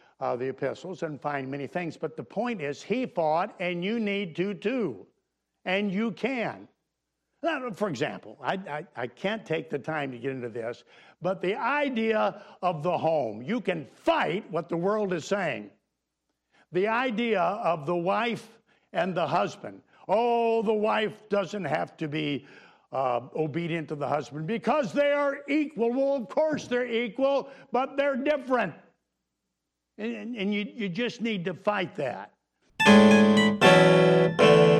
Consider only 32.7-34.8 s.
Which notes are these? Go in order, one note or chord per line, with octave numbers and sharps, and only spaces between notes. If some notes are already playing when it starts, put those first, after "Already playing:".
A5
A2 G#3 D4 G#5
G#5
B5
E2 B2 F#3 C#4 E4 A5
E2 D3 A3